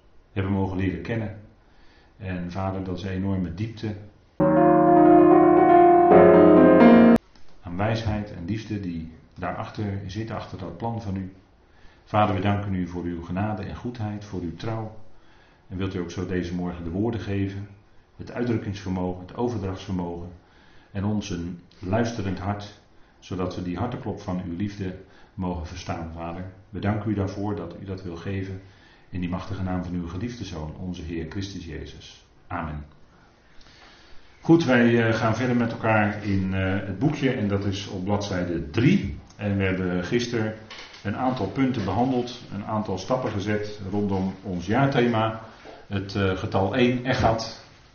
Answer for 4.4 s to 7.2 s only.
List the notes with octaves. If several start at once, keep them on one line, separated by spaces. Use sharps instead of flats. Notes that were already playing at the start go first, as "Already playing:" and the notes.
Already playing: D#2 D#3 F#3
F4
F4
D#4
F4
F4
F#4
F4
F#4
F4
F#2 F3 G#3 F#4
D#4
C4
A#3